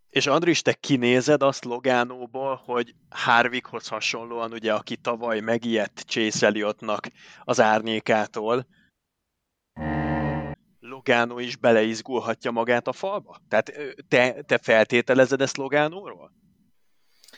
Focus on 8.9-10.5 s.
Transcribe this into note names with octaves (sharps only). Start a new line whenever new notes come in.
D#2 D3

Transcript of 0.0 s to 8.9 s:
És Andris, te kinézed azt Logánóból, hogy Harvickhoz hasonlóan, ugye, aki tavaly megijedt Chase Elliottnak az árnyékától,